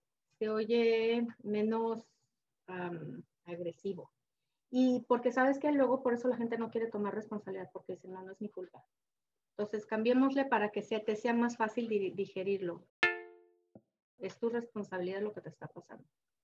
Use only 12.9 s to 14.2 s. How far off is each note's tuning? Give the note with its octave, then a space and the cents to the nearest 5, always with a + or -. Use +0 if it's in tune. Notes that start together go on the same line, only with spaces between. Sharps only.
F4 +10 A4 +0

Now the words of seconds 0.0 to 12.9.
se oye menos agresivo. Y porque sabes que luego por eso la gente no quiere tomar responsabilidad, porque dice, no, no es mi culpa. Entonces, cambiémosle para que sea, te sea más fácil digerirlo.